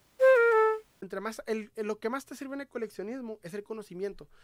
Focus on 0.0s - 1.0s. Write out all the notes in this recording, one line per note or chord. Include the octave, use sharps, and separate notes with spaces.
C5
A#4
A4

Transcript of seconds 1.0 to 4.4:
Entre más, el, lo que más te sirve en el coleccionismo es el conocimiento,